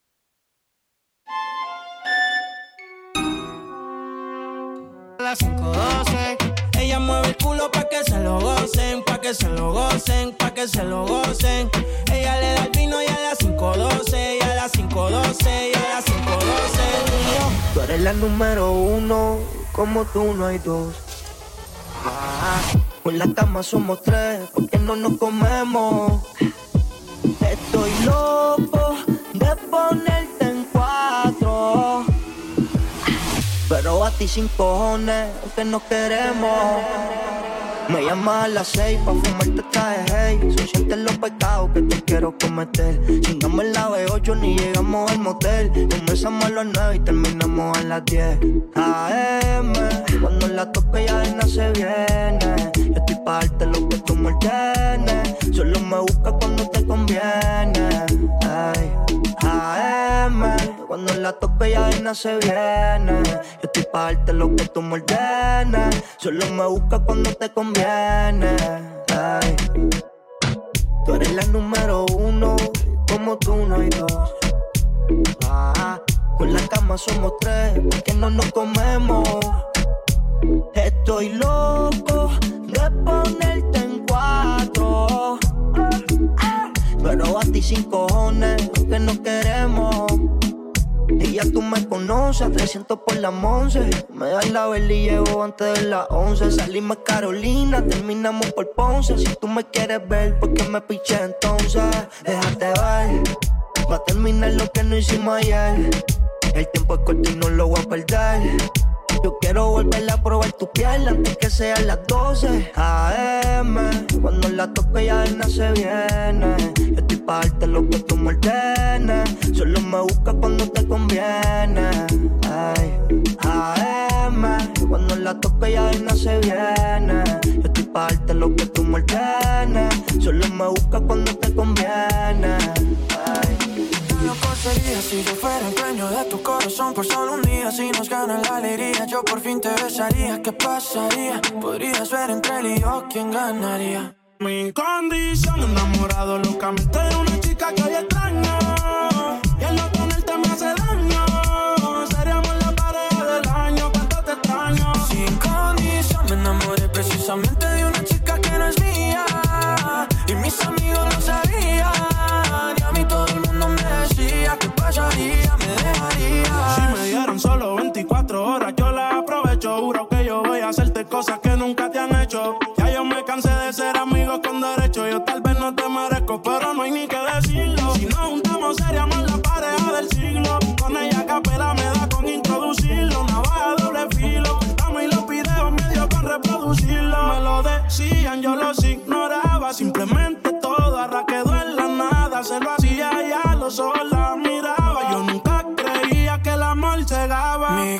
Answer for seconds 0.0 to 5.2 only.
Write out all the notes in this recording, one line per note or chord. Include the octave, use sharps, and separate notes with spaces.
A5 C6
F5
F#5 A6
F#4 C#7
B2 E3 D#4 G4 C#6 D#6
C4
F#3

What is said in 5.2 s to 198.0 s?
las 5.12. Ella mueve el culo pa' que se lo gocen, pa' que se lo gocen, pa' que se lo gocen. Ella le da el vino y a las 5.12, y a las 5.12, y a las 5.12. Tú eres la número uno, como tú no hay dos. Ah, con la cama somos tres, porque no nos comemos. Estoy loco de ponerte en cuatro. Pero a ti sin cojones, que nos queremos. Me llamas a las seis pa' fumarte traje hey Son siete los pecados que te quiero cometer. Chingamos la B8 ni llegamos al motel. Comenzamos a las nueve y terminamos a las 10 AM Cuando la toque ya de se viene. Yo estoy pa' darte lo que tú me ordenes. Solo me busca cuando te conviene. Ay, AM Cuando la toque ya de se viene. Yo estoy pa' darte lo que tú me ordenes. Solo me busca cuando te conviene. Ay. Tú eres la número uno, como tú no hay dos. Ah, con la cama somos tres, porque no nos comemos. Estoy loco de ponerte en cuatro. Pero a ti sin cojones, que no queremos. Y ya tú me conoces, 300 por la once. Me das la vela y llevo antes de las 11. Salimos Carolina, terminamos por Ponce. Si tú me quieres ver, ¿por qué me piché entonces? Déjate ver, va a terminar lo que no hicimos ayer. El tiempo es corto y no lo voy a perder. Yo quiero volver a probar tu piel antes que sean las 12 AM. Cuando la toque ya de se viene. Yo estoy pa' darte lo que tú me ordenes. Solo me busca cuando te conviene. Ay, AM. Cuando la toque ya de se viene. Yo estoy pa' darte lo que tú me ordenes. Solo me busca cuando te conviene. Loco sería si yo fuera el dueño de tu corazón por solo un día. Si nos gana la alegría, yo por fin te besaría. ¿Qué pasaría? Podrías ver entre él y yo quién ganaría. Mi condición, enamorado locamente de una chica que hoy extraño. Y el no tenerte me hace daño. Seríamos la pareja del año, cuánto te extraño. Sin condición, me enamoré precisamente de una chica que no es mía. Y mis amigos me dejaría. Si me dieron solo 24 horas, yo la aprovecho. Juro que yo voy a hacerte cosas que nunca te han hecho. Ya yo me cansé de ser amigos con derecho. Yo tal vez no te merezco, pero no hay ni que decirlo. Si nos juntamos, seríamos la pareja del siglo. Con ella capela me da con introducirlo. Navaja doble filo. Cuéntame y los videos medio con reproducirlo. Me lo decían, yo los ignoraba. Simplemente todo arra quedó en la nada. Se lo hacía ya los ojos Mi